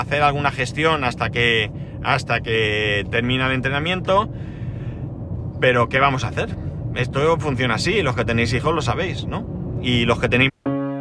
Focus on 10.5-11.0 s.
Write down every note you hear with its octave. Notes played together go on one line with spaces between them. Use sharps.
C#3 C#4